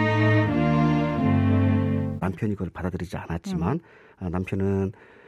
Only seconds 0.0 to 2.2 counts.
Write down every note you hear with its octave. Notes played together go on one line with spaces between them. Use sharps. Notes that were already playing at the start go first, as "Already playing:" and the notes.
Already playing: A2 A3 D#4
D#2 D#3 A#3 D4 F4
G2 D3 A3 C4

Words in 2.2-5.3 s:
남편이 그걸 받아들이지 않았지만 음. 남편은